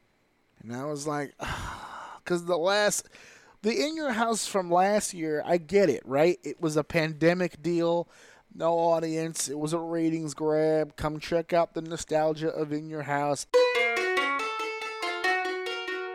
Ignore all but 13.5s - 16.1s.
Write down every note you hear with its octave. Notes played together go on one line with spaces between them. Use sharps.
B4
A#3
F#4
C#4
A4
A4
A4
F4
F#4
F#4
A#4
F#4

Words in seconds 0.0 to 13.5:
And I was like, because the last, the in your house from last year, I get it, right? It was a pandemic deal, no audience. It was a ratings grab. Come check out the nostalgia of in your house.